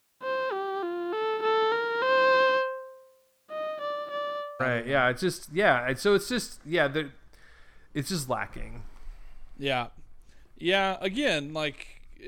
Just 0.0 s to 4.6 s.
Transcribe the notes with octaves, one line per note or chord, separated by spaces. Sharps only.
C5
G4
F4
A4
A4
A#4
C5
D#5
D5
D5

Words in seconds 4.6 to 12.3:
Right. Yeah. It's just yeah. So it's just yeah. It's just lacking. Yeah. Yeah, again, like